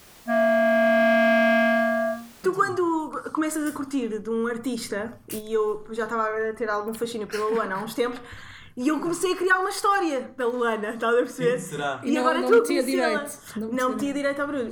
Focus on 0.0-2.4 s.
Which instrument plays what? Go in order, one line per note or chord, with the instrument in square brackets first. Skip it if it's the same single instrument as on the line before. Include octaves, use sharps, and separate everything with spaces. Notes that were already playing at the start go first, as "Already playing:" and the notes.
[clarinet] A#3 [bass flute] E5